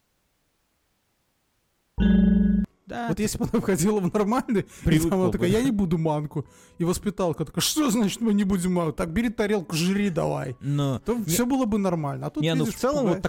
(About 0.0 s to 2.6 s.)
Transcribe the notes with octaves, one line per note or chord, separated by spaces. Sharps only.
A1 F#3 G#3